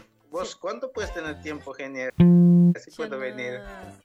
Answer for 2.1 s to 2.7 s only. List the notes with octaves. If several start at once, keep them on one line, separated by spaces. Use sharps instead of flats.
F3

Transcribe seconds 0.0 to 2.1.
¿Vos cuánto puedes tener tiempo, genial?